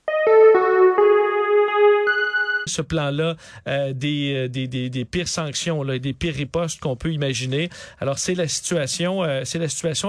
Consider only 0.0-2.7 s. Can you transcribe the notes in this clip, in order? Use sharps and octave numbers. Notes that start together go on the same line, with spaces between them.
D#5
A4
F#4
G#4
G#4
F#6